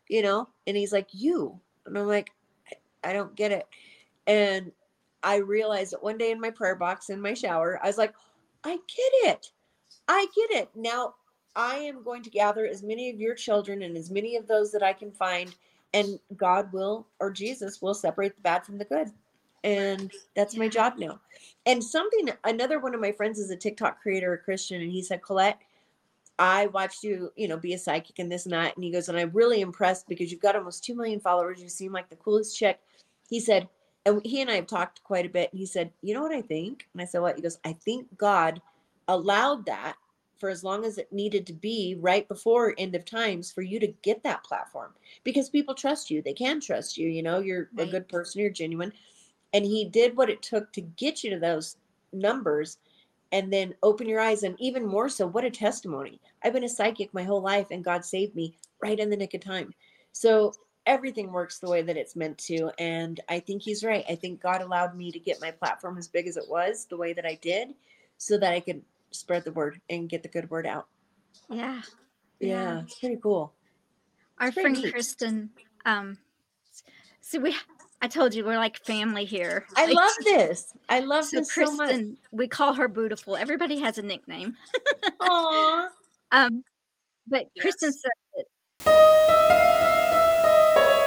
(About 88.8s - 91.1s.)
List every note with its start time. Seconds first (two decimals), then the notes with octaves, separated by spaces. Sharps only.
88.86 D#5
89.28 E5
89.50 F5
89.81 E5
90.12 E5
90.44 D#5
90.76 C#5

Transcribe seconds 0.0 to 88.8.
You know? And he's like you. And i'm like I, I don't get it and I realized that one day in my prayer box in my shower, I was like, I get it. I get it. Now I am going to gather as many of your children and as many of those that I can find, and God will or Jesus will separate the bad from the good. And that's my job now. And something, another one of my friends is a TikTok creator, a Christian, and he said, Colette, I watched you, you know, be a psychic and this and that. And he goes, and I'm really impressed because you've got almost 2 million followers. You seem like the coolest chick. He said, and he and I have talked quite a bit. And he said, You know what I think? And I said, What? He goes, I think God allowed that for as long as it needed to be right before end of times for you to get that platform because people trust you. They can trust you. You know, you're right. a good person, you're genuine. And he did what it took to get you to those numbers and then open your eyes. And even more so, what a testimony. I've been a psychic my whole life and God saved me right in the nick of time. So everything works the way that it's meant to. And I think he's right. I think God allowed me to get my platform as big as it was the way that I did so that I could spread the word and get the good word out. Yeah. Yeah, yeah. it's pretty cool. Our friend neat. Kristen, um, so we I told you we're like family here. I like, love this. I love so this Kristen, so much. We call her Beautiful. Everybody has a nickname. Aww. um, but yes. Kristen said